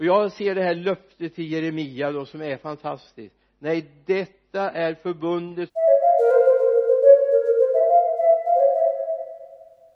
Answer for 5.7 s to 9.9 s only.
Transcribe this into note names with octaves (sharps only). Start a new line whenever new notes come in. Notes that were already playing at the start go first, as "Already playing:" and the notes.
E5
C#5
F5
A#4
C5
C5
A#4
A#4
C5
C#5
A#4
A#4
C5
E5
F5
E5
F5
C5
C#5
E5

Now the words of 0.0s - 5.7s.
jag ser det här löftet till Jeremia då som är fantastiskt. Nej detta är förbundet